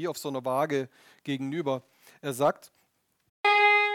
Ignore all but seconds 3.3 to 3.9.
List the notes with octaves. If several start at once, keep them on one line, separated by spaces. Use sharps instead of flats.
G#4